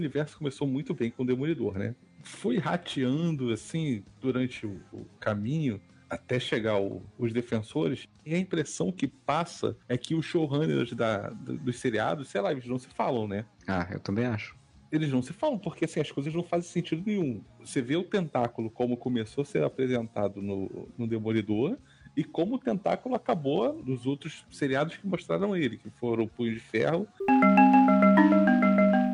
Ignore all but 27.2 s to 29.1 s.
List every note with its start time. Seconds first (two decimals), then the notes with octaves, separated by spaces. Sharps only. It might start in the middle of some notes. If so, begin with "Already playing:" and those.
Already playing: G4
27.28 C4
27.42 G3
27.57 C4
27.73 C4
27.88 G3
28.02 G3
28.17 D4 D#4
28.32 G3
28.47 B3
28.63 G3
28.78 G3
28.93 B3